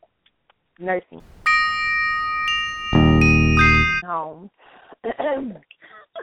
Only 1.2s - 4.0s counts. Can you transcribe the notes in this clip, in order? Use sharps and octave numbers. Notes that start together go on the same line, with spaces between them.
D#6 A#6 D7
F7
D#1 D#2
D#7
D#6 G6 C7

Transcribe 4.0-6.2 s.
homes.